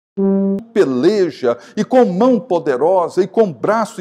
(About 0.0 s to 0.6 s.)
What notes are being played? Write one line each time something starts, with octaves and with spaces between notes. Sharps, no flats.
G3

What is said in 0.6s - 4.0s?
peleja e com mão poderosa e com braço